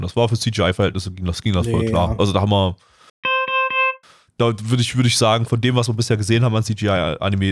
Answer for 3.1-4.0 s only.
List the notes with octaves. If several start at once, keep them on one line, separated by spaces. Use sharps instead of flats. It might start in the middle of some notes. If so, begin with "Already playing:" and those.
C5
C5
C5